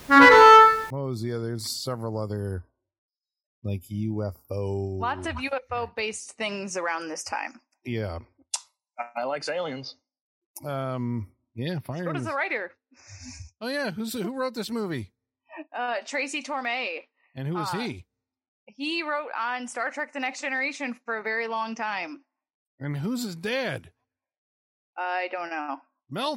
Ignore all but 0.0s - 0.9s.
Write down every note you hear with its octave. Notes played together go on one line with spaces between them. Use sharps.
C#4
B4
A4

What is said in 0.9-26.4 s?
what was the other? There's several other like UFO. Lots of UFO based things around this time. yeah, I like aliens. um, yeah. Fire. So in does the- the writer, oh yeah, who's who wrote this movie? uh, Tracy Torme. And who is Uh, he? He wrote on Star Trek The Next Generation for a very long time. And who's his dad? I don't know. Mel